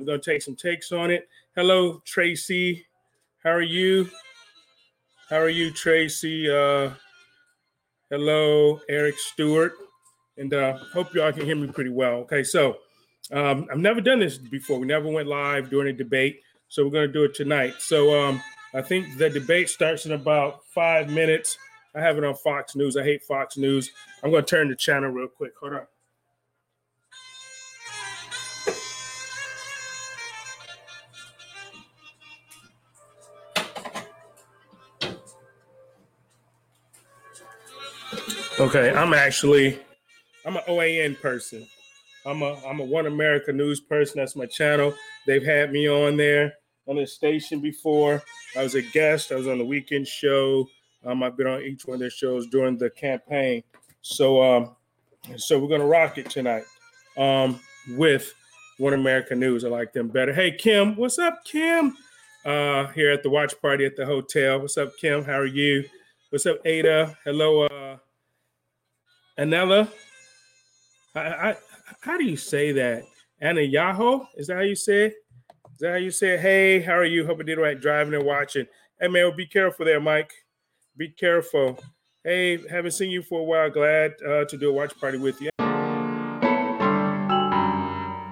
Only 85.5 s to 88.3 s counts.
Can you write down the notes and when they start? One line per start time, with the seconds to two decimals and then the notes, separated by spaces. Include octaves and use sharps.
85.59 D3 F3 F#3 G#3 A#3
86.42 A3 B3 E4 A4 C#5 A#5 B5 C#7
86.80 G2 D3 G3 A3 A4 C#5 C6
87.29 F#4 G5 G#5 E6 F#7
87.52 F#2 A#5 B5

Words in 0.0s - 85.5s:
We're gonna take some takes on it. Hello, Tracy. How are you? How are you, Tracy? Uh, hello, Eric Stewart, and uh, hope y'all can hear me pretty well. Okay, so um, I've never done this before. We never went live during a debate, so we're gonna do it tonight. So um, I think the debate starts in about five minutes. I have it on Fox News. I hate Fox News. I'm gonna turn the channel real quick. Hold on. Okay, I'm actually I'm an OAN person. I'm a I'm a One America News person. That's my channel. They've had me on there on the station before. I was a guest. I was on the weekend show. Um, I've been on each one of their shows during the campaign. So um, so we're gonna rock it tonight um, with One America News. I like them better. Hey Kim, what's up, Kim? Uh, here at the watch party at the hotel. What's up, Kim? How are you? What's up, Ada? Hello, uh, Anella. I, I, how do you say that? Anna Yahoo? Is that how you say it? Is that how you say it? Hey, how are you? Hope I did right driving and watching. Hey man, well, be careful there, Mike. Be careful. Hey, haven't seen you for a while. Glad uh, to do a watch party with you.